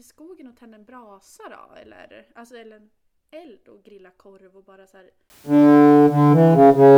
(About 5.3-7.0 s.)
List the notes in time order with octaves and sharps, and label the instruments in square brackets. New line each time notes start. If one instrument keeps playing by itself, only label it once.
[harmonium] D3
D3
E3
C#3
C#3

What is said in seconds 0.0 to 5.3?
skogen och tända en brasa då eller, alltså, eller en eld och grilla korv och bara så här,